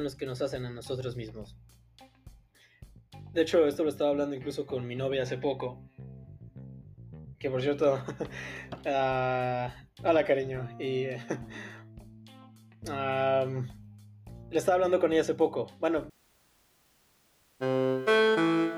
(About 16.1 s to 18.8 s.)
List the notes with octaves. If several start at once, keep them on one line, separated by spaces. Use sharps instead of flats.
C3
A3
E3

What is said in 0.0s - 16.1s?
los que nos hacen a nosotros mismos. De hecho, esto lo estaba hablando incluso con mi novia hace poco. Que por cierto, uh, hola cariño. Y le estaba hablando con ella hace poco. Bueno,